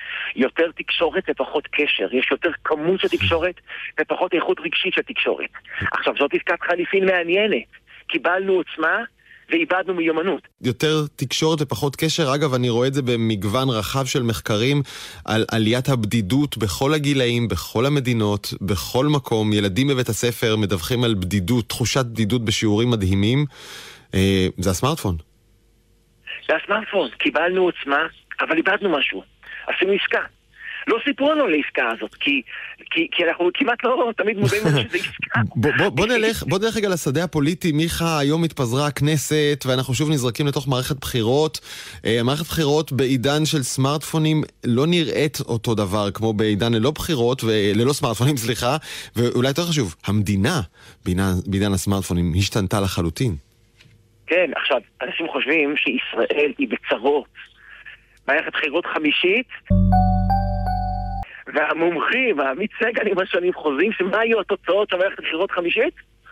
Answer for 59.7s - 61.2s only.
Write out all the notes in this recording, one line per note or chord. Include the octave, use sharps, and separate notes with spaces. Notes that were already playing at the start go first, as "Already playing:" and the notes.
Already playing: G1 G2 F#3 D5
F#5
G5
F#5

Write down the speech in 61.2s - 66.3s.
והמומחים, העמית סגל עם השנים חוזים שמה יהיו התוצאות של מערכת בחירות חמישית?